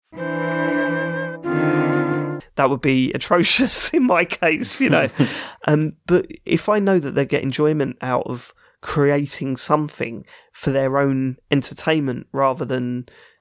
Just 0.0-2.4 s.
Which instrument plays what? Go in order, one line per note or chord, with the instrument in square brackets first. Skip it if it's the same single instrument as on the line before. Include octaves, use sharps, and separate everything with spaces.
[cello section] E3 D4 [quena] C5
[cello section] D3 D#3 C4 [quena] F4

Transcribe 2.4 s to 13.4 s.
That would be atrocious in my case, you know. um, but if I know that they get enjoyment out of creating something for their own entertainment rather than